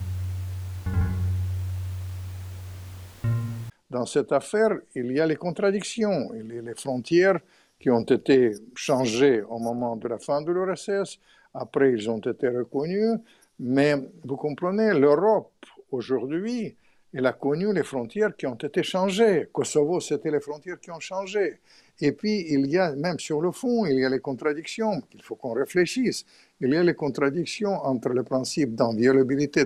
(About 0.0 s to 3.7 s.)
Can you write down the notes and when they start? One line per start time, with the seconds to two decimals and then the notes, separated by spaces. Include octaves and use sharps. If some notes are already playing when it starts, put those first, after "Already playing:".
Already playing: F#2
0.86 F#2
0.94 F2
1.01 F#2
3.24 A#2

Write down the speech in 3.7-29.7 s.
dans cette affaire, il y a les contradictions, les, frontières qui ont été changés au moment de la fin de l'URSS. Après, ils ont été reconnus. Mais vous comprenez, l'Europe aujourd'hui, elle a connu les frontières qui ont été changées. Kosovo, c'était les frontières qui ont changé. Et puis, il y a, même sur le fond, il y a les contradictions qu'il faut qu'on réfléchisse. Il y a les contradictions entre le principe d'inviolabilité